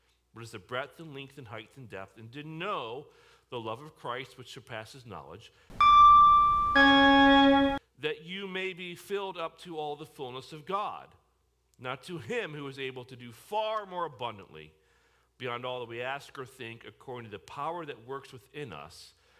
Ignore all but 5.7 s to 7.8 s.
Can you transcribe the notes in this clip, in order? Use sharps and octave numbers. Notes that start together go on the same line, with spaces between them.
D6
C#4 G#6